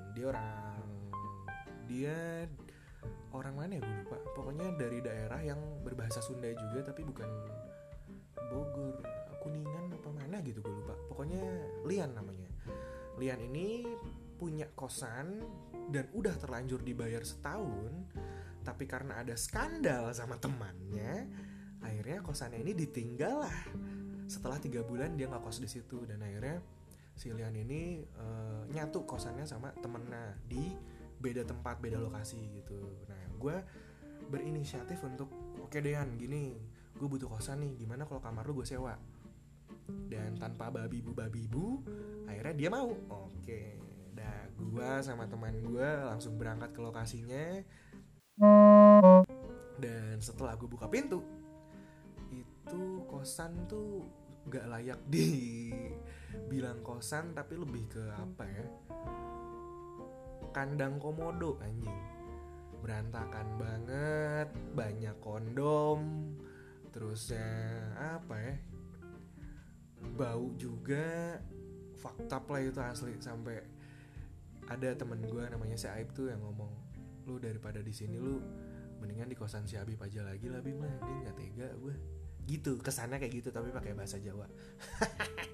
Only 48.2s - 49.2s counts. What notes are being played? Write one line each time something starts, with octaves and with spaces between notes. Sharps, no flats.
G#3
F#3